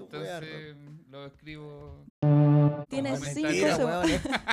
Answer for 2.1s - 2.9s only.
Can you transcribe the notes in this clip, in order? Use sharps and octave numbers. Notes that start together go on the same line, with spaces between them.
D3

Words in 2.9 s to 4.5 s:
Tienes como cinco segundos.